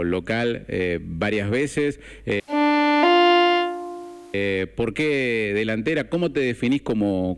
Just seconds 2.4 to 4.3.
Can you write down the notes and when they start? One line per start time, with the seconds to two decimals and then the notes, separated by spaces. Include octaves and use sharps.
2.51 D4
3.03 F4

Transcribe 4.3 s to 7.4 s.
¿Por qué delantera? ¿Cómo te definís como,